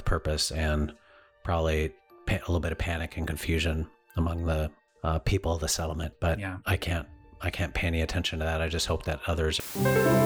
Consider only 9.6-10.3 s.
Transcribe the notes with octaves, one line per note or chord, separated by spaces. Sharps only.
C3 G3
C5
A4
C3 G3 E4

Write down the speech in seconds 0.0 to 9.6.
purpose, and probably pa- a little bit of panic and confusion among the uh, people of the settlement. But Yeah. I can't, I can't pay any attention to that. I just hope that others